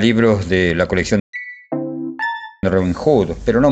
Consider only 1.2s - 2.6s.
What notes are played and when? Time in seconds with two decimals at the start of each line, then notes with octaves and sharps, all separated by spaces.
1.33 B6 C#7
1.72 D3 C4 E4
2.19 A5 A#5 A6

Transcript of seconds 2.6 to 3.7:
de Robin Hood, pero no